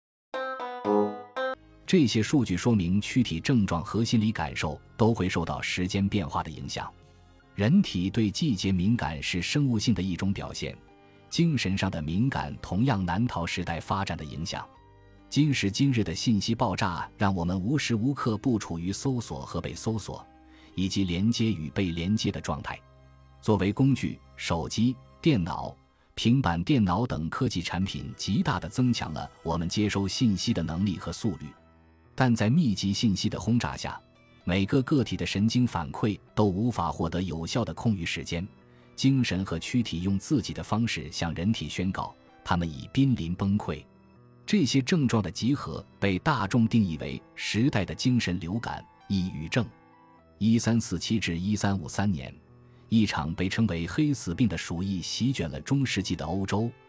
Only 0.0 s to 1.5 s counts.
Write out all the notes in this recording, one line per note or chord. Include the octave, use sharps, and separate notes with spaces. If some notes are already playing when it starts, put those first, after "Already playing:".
C4
B3
G#2 B3
C4